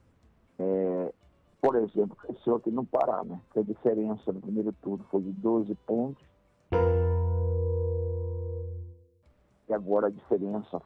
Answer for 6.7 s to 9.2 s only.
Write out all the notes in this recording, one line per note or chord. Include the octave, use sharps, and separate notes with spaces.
F2 F4 A#4 B4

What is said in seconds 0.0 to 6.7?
é, por exemplo, cresceu aqui no Pará, né? Que a diferença no primeiro turno foi de 12 pontos,